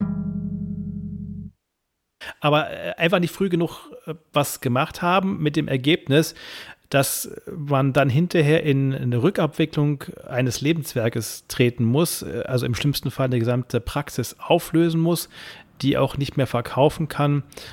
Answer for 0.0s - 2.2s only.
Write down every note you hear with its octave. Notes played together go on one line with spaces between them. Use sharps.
F#1 E3 G3 G#3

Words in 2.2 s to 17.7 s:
Aber äh, einfach nicht früh genug äh, was gemacht haben mit dem Ergebnis, dass man dann hinterher in eine Rückabwicklung eines Lebenswerkes treten muss, äh, also im schlimmsten Fall eine gesamte Praxis auflösen muss, die auch nicht mehr verkaufen kann